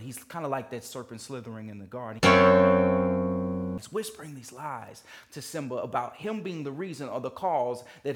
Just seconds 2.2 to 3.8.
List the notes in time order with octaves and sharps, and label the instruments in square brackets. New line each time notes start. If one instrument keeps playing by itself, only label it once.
[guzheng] F#2 C4 F4 C5 C#5 E5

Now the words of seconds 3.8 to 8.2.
He's whispering these lies to Simba about him being the reason or the cause that